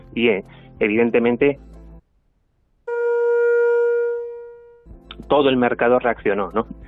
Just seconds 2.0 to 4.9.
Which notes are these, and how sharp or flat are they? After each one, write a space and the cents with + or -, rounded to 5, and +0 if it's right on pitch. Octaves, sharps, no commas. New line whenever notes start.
A#4 +30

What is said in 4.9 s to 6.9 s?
todo el mercado reaccionó, ¿no?